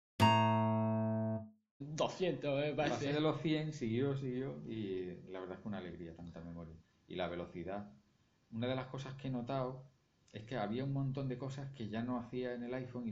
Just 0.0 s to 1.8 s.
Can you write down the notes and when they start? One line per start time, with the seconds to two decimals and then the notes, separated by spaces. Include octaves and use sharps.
0.20 A2 A#5